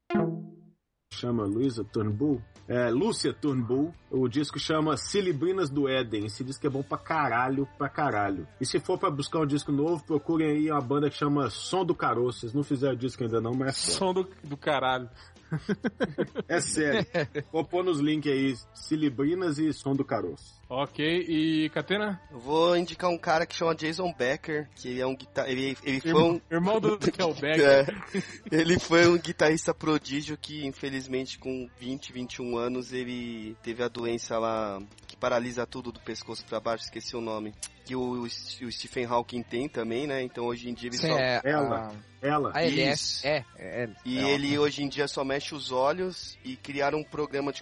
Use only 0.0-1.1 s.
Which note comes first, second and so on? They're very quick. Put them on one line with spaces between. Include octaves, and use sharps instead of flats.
F4 G#3 E3